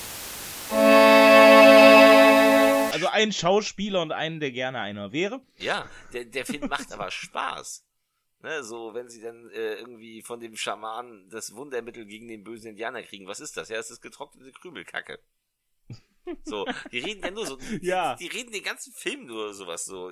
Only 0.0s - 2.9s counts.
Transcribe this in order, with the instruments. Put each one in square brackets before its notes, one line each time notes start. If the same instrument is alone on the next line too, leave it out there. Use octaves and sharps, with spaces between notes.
[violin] A3 C#4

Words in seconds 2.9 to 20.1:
Also ein Schauspieler und einen, der gerne einer wäre. Ja, der, der Film macht aber Spaß. Ne, so, wenn sie dann äh, irgendwie von dem Schaman das Wundermittel gegen den bösen Indianer kriegen, was ist das? Ja, es ist getrocknete Krümelkacke. So, die reden ja nur so. ja. Die, die reden den ganzen Film nur sowas so.